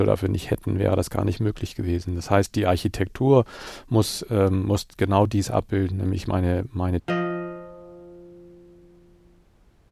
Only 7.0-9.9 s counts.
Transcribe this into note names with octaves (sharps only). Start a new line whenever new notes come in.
F3 D#5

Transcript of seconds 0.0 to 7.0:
dafür nicht hätten, wäre das gar nicht möglich gewesen. Das heißt, die Architektur muss, ähm, muss genau dies abbilden, nämlich meine, meine